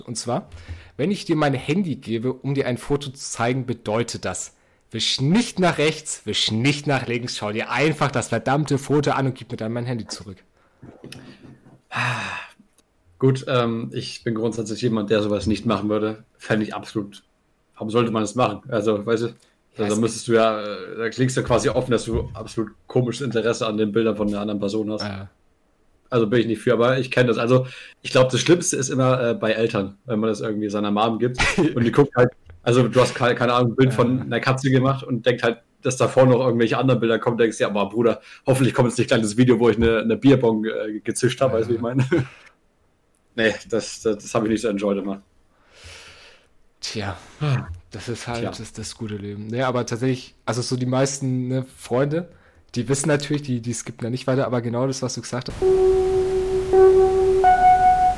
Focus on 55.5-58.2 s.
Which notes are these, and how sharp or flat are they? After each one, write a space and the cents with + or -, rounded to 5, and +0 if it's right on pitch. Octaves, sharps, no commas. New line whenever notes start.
F#4 +30
F#4 +45
F#5 -10